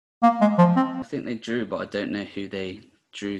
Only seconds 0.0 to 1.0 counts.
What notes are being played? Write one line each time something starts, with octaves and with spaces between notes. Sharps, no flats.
A#3
G#3
F3
C4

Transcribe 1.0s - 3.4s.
think they drew, but I don't know who they drew